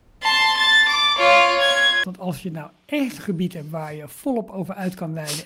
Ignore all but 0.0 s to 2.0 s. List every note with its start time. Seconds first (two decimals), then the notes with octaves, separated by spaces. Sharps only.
0.23 A5 C6
0.57 A6
0.88 D6
1.17 F4 C#5
1.61 G#6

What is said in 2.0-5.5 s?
Want als je nou echt een gebied hebt waar je volop over uit kan wijden